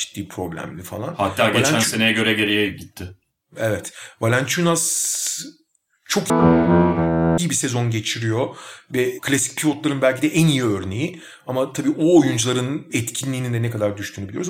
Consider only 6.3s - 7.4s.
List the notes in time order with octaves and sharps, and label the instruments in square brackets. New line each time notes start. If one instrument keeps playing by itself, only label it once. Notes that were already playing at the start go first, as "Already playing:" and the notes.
Already playing: [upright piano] E3 B3 E4 A4
[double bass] E2
F2
E2